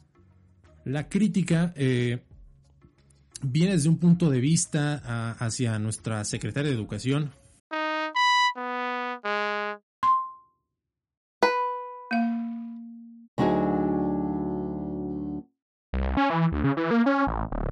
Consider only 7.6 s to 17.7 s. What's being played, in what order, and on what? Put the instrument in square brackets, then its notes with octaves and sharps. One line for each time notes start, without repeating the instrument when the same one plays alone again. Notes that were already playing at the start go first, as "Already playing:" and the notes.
[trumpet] D#4
B5
B3
G#3
[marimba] C6
[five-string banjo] B4
[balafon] A#3 F5
[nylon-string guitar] D2 F#3 D4 D#4 F#4 G#4
[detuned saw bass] C2
C#4
E3
D2
C#3
E3
A#3
C#4
A1
D1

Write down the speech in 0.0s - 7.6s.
La crítica eh, viene desde un punto de vista hacia nuestra secretaria de Educación,